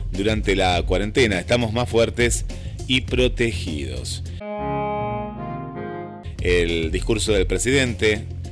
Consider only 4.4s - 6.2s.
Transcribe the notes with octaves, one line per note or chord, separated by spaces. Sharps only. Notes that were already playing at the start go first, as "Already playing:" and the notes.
Already playing: G#3
C#2 C#3 F3
A#1 A#2 F3
C3 D#3 A#3 F4
G#2 D#3 F3 G#3